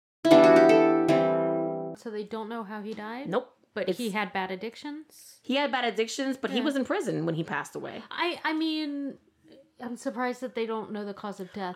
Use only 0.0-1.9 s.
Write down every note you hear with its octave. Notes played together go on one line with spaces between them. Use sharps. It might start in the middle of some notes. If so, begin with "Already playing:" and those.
E4
E3 G3 B3 D4
F#4
G4
A4
E3 G3 C4